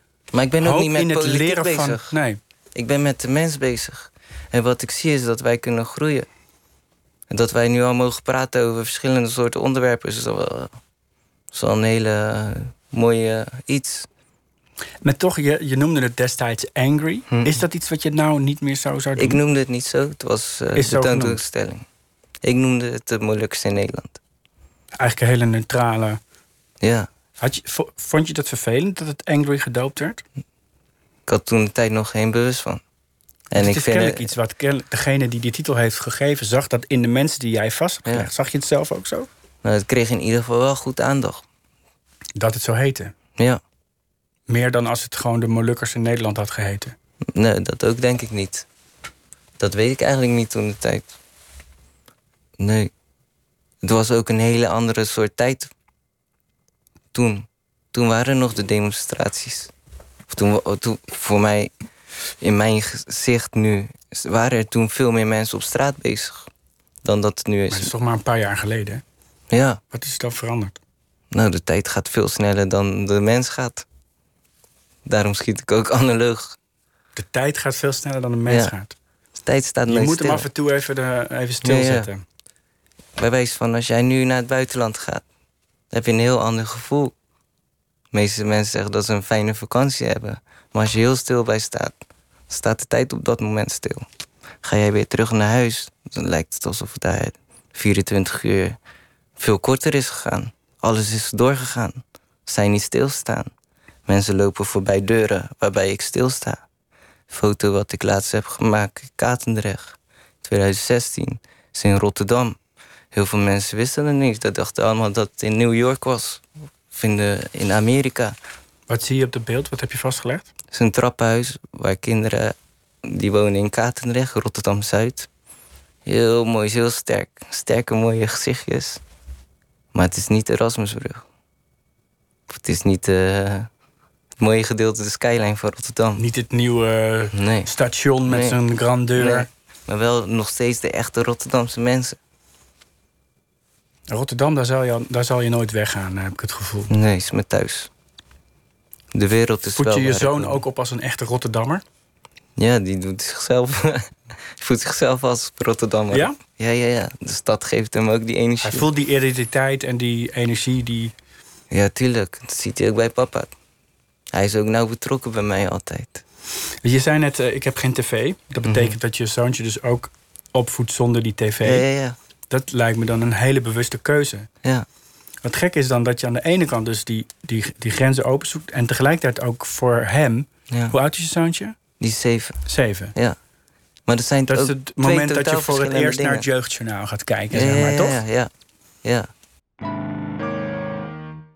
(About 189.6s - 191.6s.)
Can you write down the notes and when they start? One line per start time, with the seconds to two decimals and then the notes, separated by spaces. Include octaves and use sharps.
189.81 D#2 G#2 C3 D4 E5 B5
190.39 D#3 A#3 C#5 D6